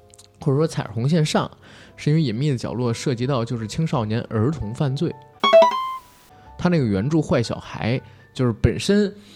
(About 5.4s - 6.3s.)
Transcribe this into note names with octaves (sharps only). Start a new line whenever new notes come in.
C#6
E5
B5
C6